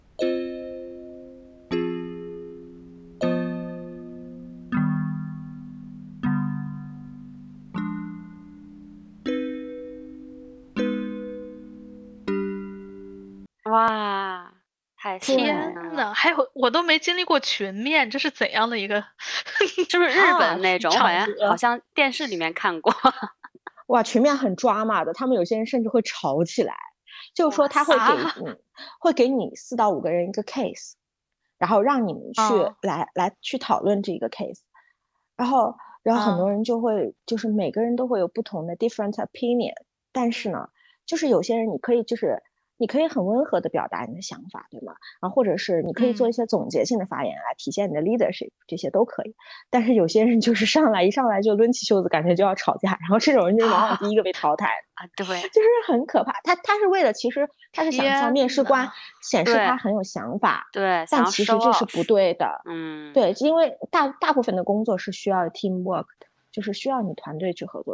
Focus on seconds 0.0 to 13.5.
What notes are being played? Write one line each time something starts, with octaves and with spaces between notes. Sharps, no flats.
C4 F4 C5 D#5
F3 C4 F4 G#4
F3 B3 F4 C5 D#5
D#3 G3 B3
D3 G3 B3
F3 G#3 D4
C4 D#4 B4
G#3 B3 D#4 B4
G3 D4 G4